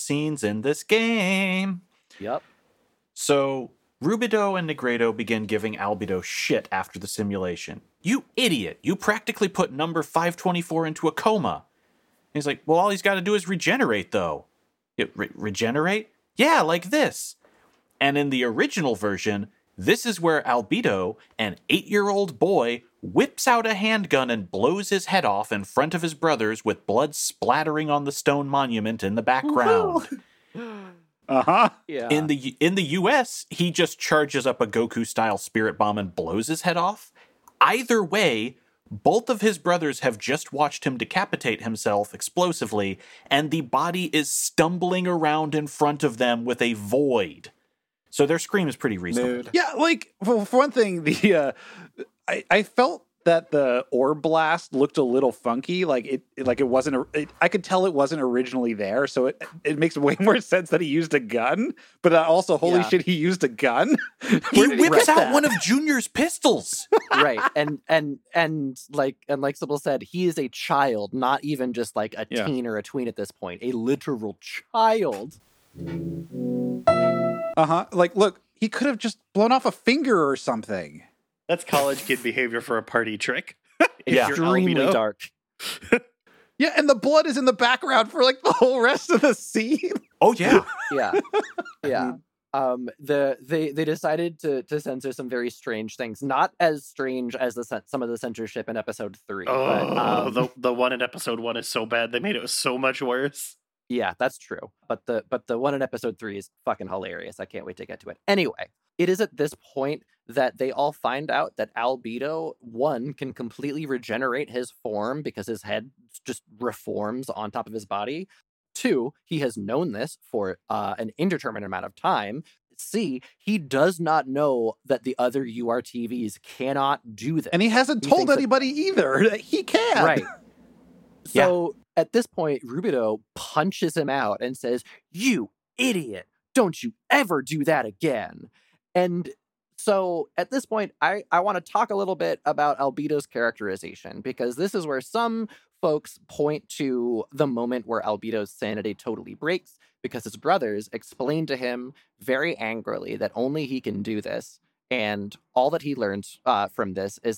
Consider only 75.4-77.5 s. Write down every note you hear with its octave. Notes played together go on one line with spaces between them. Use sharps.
F2 C#3 E3
C#3 F#3 B3
C3 F3 A#3 E5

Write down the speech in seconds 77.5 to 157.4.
Uh huh. Like, look, he could have just blown off a finger or something. That's college kid behavior for a party trick. If Yeah. Extremely dark. Yeah, and the blood is in the background for like the whole rest of the scene. Oh yeah. yeah yeah um the they they decided to to censor some very strange things not as strange as the some of the censorship in episode three Oh, but, um, the the one in episode one is so bad they made it so much worse. yeah that's true but the but the one in episode three is fucking hilarious i can't wait to get to it anyway it is at this point that they all find out that albedo one can completely regenerate his form because his head just reforms on top of his body Two, he has known this for uh, an indeterminate amount of time. C, he does not know that the other URTVs cannot do this. And he hasn't He told thinks that- anybody either that he can. right. So at this point, Rubedo punches him out and says, You idiot, don't you ever do that again. And so at this point, I, I want to talk a little bit about Albedo's characterization because this is where some folks point to the moment where Albedo's sanity totally breaks because his brothers explain to him very angrily that only he can do this. And all that he learns uh, from this is